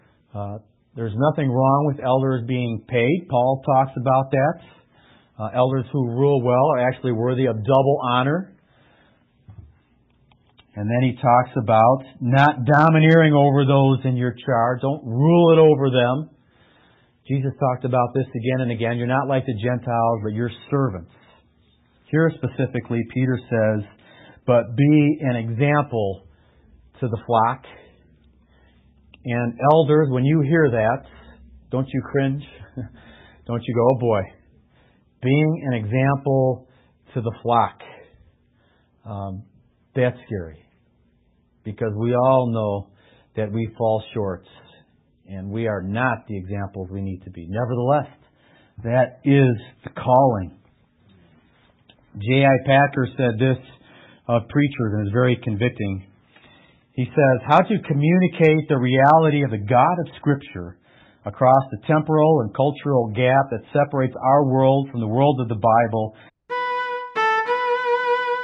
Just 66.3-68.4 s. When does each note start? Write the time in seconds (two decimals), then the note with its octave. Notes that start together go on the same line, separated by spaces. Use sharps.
66.50 B4
67.16 A4
67.48 B4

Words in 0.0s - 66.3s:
Uh, there's nothing wrong with elders being paid. Paul talks about that. Uh, elders who rule well are actually worthy of double honor. And then he talks about not domineering over those in your charge. Don't rule it over them. Jesus talked about this again and again. You're not like the Gentiles, but you're servants. Here specifically, Peter says, but be an example to the flock. And elders, when you hear that, don't you cringe? don't you go, oh boy. Being an example to the flock, um, that's scary. Because we all know that we fall short and we are not the examples we need to be. Nevertheless, that is the calling. J.I. Packer said this of preachers and is very convicting. He says, how to communicate the reality of the God of Scripture across the temporal and cultural gap that separates our world from the world of the Bible